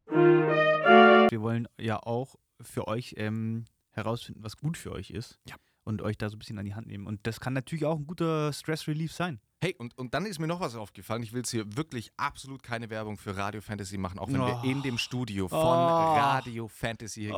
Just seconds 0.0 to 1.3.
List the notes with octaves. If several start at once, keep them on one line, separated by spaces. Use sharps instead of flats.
D#3 F4
D#5
A3 F#4 D5 F5